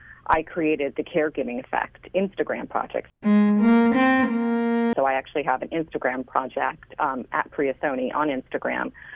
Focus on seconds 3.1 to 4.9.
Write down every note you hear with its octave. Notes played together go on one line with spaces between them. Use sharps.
G#3
A#3
C4
A#3